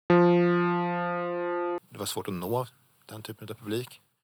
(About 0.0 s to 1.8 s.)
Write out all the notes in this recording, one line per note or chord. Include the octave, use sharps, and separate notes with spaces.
F3